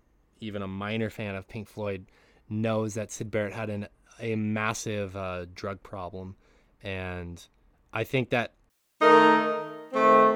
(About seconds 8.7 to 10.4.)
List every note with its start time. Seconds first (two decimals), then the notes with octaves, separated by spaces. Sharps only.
9.01 D#3 A3 D#4 A#4
9.91 D#3 A3 C4